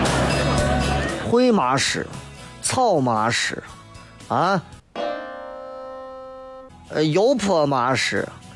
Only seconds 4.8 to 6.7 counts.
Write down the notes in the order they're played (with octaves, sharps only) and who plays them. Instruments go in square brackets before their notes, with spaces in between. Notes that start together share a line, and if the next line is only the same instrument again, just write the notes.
[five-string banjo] A#3 D4 D#4 [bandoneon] C4